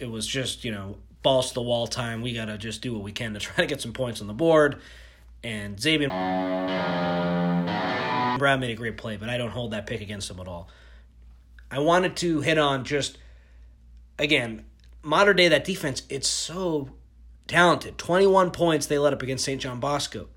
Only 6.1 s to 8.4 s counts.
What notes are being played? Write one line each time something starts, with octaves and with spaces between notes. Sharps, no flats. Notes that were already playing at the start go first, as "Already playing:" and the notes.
Already playing: F#2
F#2
F2
G#2
F#2
B2
D3
B2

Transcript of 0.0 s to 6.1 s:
it was just you know balls to the wall time. We got to just do what we can to try to get some points on the board. And Zabien